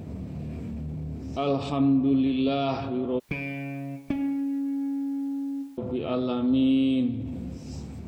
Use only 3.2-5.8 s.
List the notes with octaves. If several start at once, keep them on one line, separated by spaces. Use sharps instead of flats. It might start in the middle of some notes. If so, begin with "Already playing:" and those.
C#3
C#4